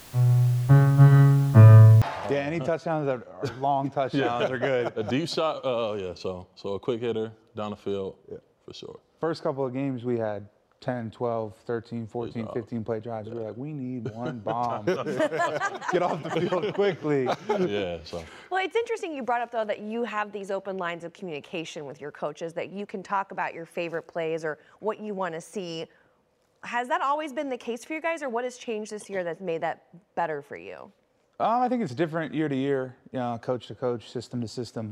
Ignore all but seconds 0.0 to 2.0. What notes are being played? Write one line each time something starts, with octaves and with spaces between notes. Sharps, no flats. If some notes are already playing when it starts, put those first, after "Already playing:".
B2
C#3
C#3
A2